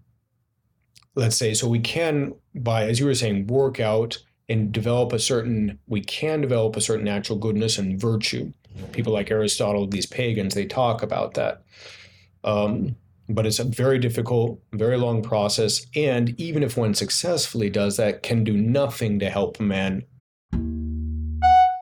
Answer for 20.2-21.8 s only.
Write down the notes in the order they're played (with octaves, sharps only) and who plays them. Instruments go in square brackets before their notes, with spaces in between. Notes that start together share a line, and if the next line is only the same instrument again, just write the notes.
[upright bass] D#2 E4
[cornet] F#5